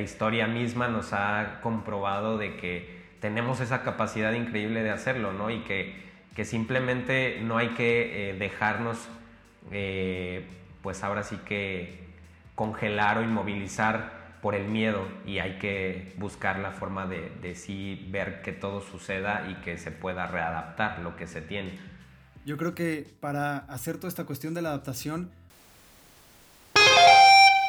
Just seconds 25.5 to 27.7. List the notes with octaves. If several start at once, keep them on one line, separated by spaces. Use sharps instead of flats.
G#4
C5
F5
G5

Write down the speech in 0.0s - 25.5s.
historia misma nos ha comprobado de que tenemos esa capacidad increíble de hacerlo, ¿no? Y que, que simplemente no hay que eh, dejarnos pues ahora sí que congelar o inmovilizar por el miedo y hay que buscar la forma de, sí ver que todo suceda y que se pueda readaptar lo que se tiene. Yo creo que para hacer toda esta cuestión de la adaptación